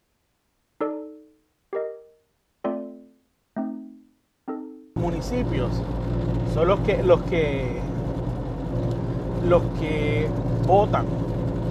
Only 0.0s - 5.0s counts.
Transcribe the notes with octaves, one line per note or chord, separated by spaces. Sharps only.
D#4 A4 D5
G4 A#4 D#5
A3 C4 F4 A4 D5
A3 C4 D#4
C4 D#4 A4